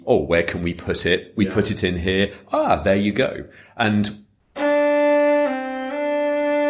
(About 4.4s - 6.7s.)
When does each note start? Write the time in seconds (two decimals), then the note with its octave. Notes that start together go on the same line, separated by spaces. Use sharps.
4.56 D4
5.46 C4
5.91 D4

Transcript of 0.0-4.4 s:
Oh, where can we put it? We yeah. put it in here. Ah, there you go. And